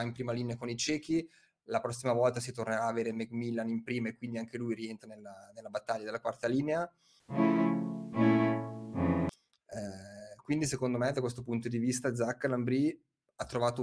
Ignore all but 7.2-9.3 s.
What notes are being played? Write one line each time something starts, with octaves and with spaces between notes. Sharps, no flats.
C#3 F3 A3 C#4 E4
A#2 A3 C#4 E4
F2 C#3 E3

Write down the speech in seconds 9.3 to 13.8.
Eh, quindi secondo me da questo punto di vista Zach Lambri ha trovato